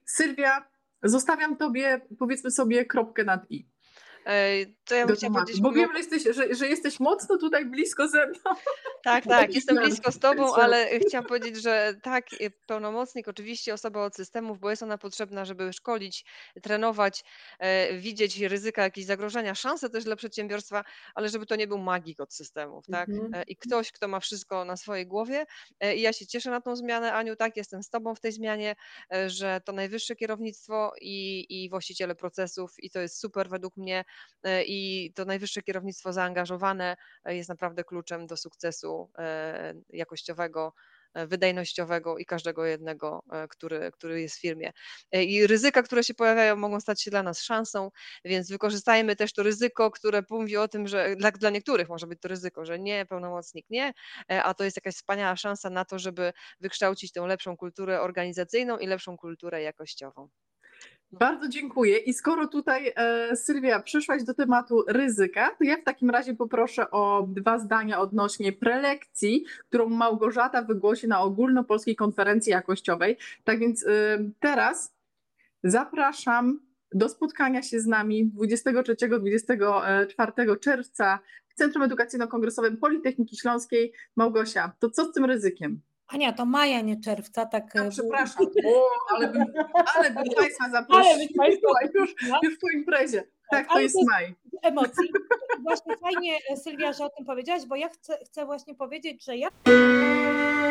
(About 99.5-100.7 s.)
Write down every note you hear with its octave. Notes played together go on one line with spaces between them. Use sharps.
B3 C#4
D4
D4